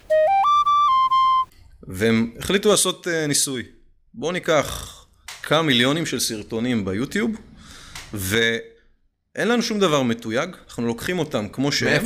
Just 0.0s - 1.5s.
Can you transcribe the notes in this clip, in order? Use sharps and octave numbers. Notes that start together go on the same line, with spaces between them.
D#5
G5
D6
D6
C6
C6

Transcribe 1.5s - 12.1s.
והם החליטו לעשות ניסוי. בואו ניקח כמה מיליונים של סרטונים ביוטיוב, ואין לנו שום דבר מתויג, אנחנו לוקחים אותם כמו שהם.